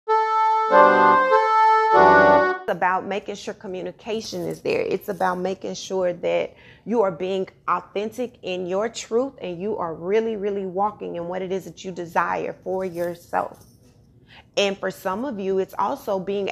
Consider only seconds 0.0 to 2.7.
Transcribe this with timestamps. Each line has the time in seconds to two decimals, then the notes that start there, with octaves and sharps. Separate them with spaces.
0.09 A4
0.70 B2 G3 B3 D4 C5
1.31 A4
1.93 F#2 E3 G3 D4 F#4